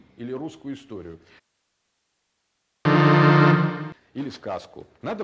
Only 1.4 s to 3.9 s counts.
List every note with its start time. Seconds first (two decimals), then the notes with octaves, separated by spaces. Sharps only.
2.85 D3 D#3 F3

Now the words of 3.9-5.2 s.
или сказку? Надо